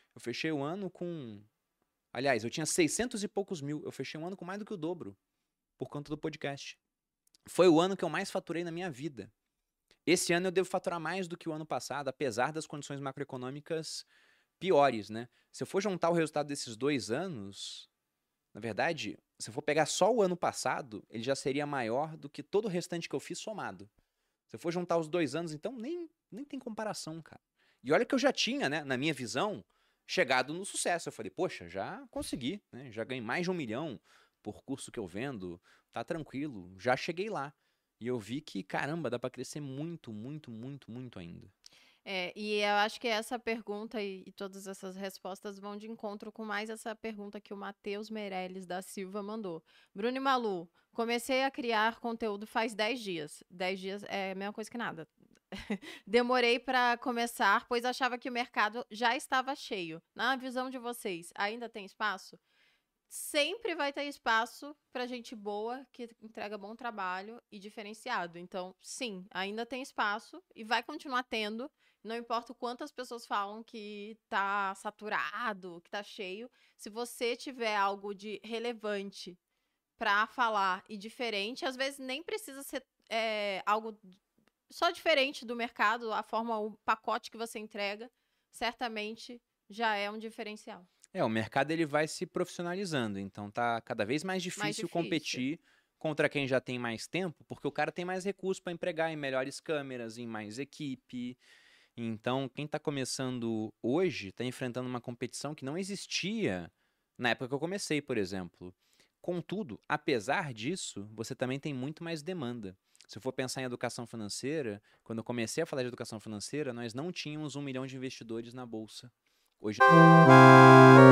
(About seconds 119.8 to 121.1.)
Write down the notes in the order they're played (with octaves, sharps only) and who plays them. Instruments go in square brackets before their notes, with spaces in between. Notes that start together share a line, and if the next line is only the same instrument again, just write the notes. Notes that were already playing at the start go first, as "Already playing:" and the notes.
Already playing: [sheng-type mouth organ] G4 C5 G5
[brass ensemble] E3
[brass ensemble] C3 [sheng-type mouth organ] E4 G4 C5 F5 G#5
[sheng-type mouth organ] G4 A#4 C#5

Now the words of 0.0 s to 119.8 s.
Eu fechei o ano com. Aliás, eu tinha 600 e poucos mil. Eu fechei um ano com mais do que o dobro, por conta do podcast. Foi o ano que eu mais faturei na minha vida. Esse ano eu devo faturar mais do que o ano passado, apesar das condições macroeconômicas piores, né? Se eu for juntar o resultado desses dois anos, na verdade, se eu for pegar só o ano passado, ele já seria maior do que todo o restante que eu fiz somado. Se eu for juntar os dois anos, então nem, nem tem comparação, cara. E olha que eu já tinha, né, na minha visão, chegado no sucesso. Eu falei, poxa, já consegui, né? Já ganhei mais de um milhão por curso que eu vendo, tá tranquilo, já cheguei lá. E eu vi que, caramba, dá para crescer muito, muito, muito, muito ainda. É, e eu acho que essa pergunta e, e todas essas respostas vão de encontro com mais essa pergunta que o Matheus Meirelles da Silva mandou. Bruno e Malu, comecei a criar conteúdo faz 10 dias. 10 dias é a mesma coisa que nada. Demorei para começar, pois achava que o mercado já estava cheio. Na visão de vocês, ainda tem espaço? Sempre vai ter espaço para gente boa que entrega bom trabalho e diferenciado. Então, sim, ainda tem espaço e vai continuar tendo. Não importa quantas pessoas falam que tá saturado, que tá cheio. Se você tiver algo de relevante para falar e diferente, às vezes nem precisa ser é, algo só diferente do mercado, a forma, o pacote que você entrega, certamente já é um diferencial. É, o mercado ele vai se profissionalizando, então tá cada vez mais difícil, Mais difícil. competir contra quem já tem mais tempo, porque o cara tem mais recursos para empregar em melhores câmeras, em mais equipe. Então, quem está começando hoje está enfrentando uma competição que não existia na época que eu comecei, por exemplo. Contudo, apesar disso, você também tem muito mais demanda. Se eu for pensar em educação financeira, quando eu comecei a falar de educação financeira, nós não tínhamos um milhão de investidores na bolsa. Hoje